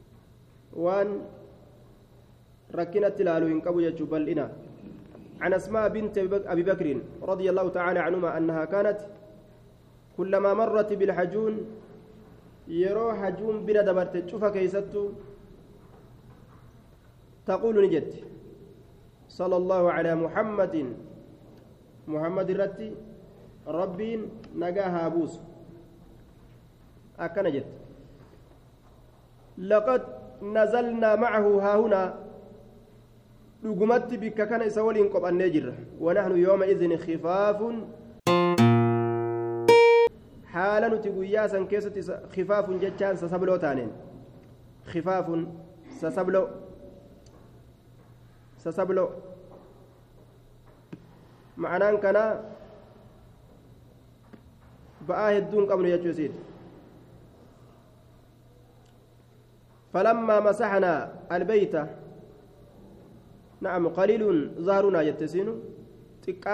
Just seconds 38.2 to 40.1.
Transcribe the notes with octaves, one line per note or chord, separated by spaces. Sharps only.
F3
A#2
A#4